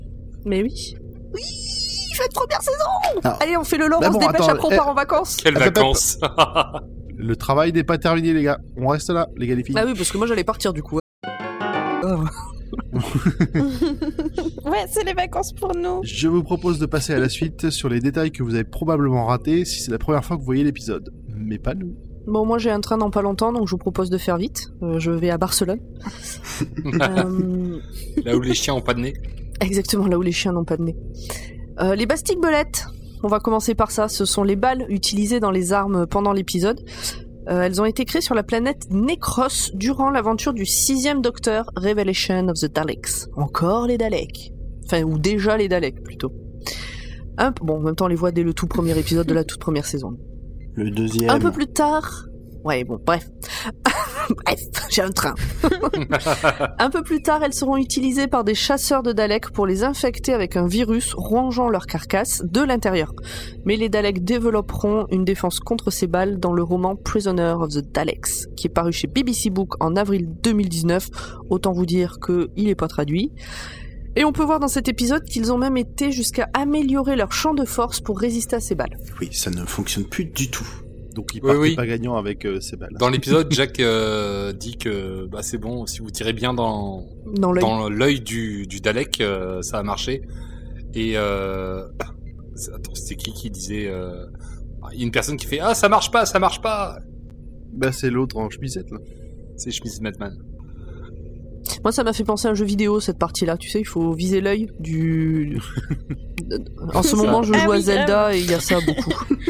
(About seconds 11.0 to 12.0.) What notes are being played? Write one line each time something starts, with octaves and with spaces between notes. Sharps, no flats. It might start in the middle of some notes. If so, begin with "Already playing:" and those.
C5 F#5
A3 F4 C#5
G#3 F#4 A#4
D#3 C4 A4 D5
D4 F#4